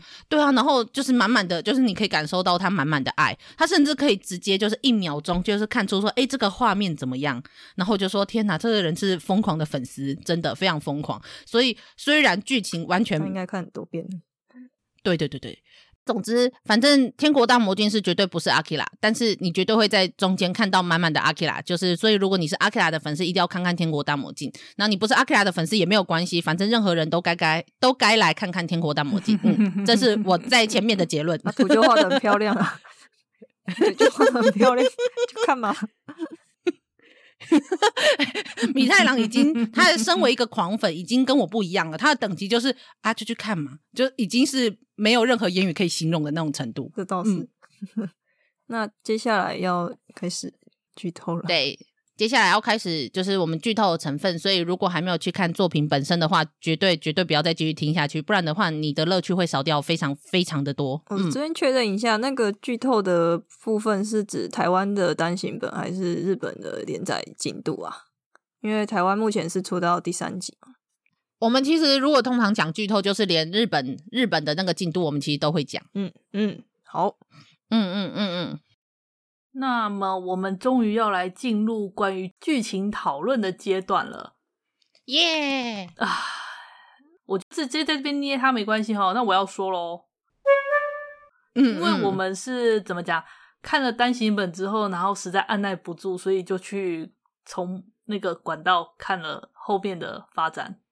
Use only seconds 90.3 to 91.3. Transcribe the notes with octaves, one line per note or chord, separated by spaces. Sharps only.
C#5
D5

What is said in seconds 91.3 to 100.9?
嗯，因为我们是怎么讲，看了单行本之后，然后实在按捺不住，所以就去从那个管道看了后面的发展。